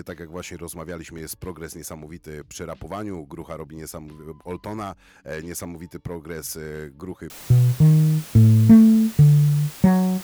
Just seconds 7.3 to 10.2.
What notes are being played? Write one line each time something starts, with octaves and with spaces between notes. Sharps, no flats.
B2
D#3
A2
A3
D3
F#3